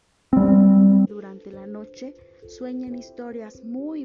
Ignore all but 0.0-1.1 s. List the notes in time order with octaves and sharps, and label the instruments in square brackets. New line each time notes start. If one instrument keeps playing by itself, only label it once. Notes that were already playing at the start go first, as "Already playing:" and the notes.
[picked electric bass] G3 C4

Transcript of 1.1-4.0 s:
durante la noche sueñen historias muy